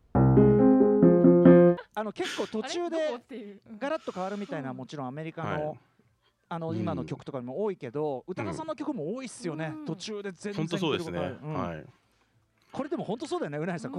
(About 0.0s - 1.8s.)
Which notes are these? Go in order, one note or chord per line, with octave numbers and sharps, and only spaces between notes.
C2
G#3
C4
G#3
F3
F3
F3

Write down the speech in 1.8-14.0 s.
あの結構途中でガラッと変わるみたいなもちろんアメリカの、はい。あのうん。今の曲とかにも多いけど、宇多田さんの曲も多いっすよね、うん。途中で全然本当そうですね。はい。これでも本当そうだよね、うなぎさん、うん。